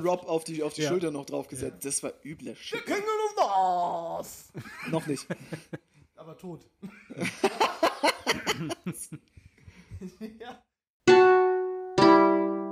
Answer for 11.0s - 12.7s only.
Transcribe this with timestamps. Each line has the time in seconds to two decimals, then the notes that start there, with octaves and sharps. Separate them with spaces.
11.08 F#4 A5
11.98 G3 E4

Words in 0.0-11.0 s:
Rob auf die, auf die Ja. Schulter noch draufgesetzt. Das war übler Shit. King of the North! noch nicht. Aber tot. ja.